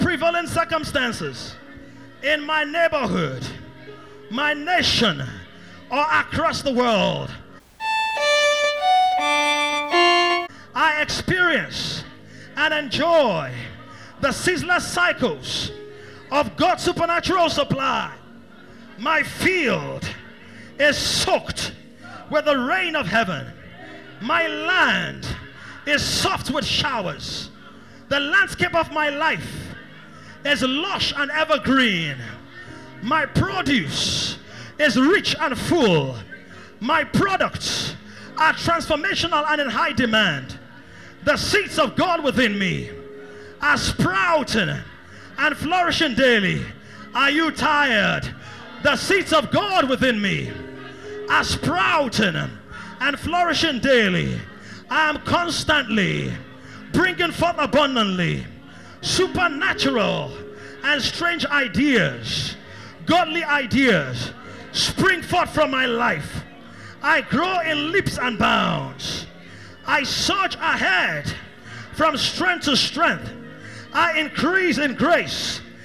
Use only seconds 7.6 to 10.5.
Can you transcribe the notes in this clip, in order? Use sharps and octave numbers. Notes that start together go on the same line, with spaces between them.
A5
D5
F#5
D4 D6
F4 C#6